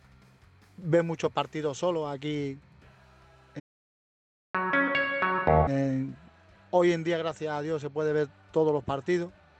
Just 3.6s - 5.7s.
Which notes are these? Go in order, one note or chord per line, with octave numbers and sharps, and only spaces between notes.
F#3
C#4
C#5
F#3
D#2